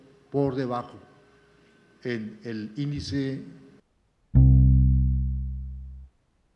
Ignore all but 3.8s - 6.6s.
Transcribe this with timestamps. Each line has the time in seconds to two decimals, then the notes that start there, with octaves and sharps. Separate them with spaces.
4.35 C2 C3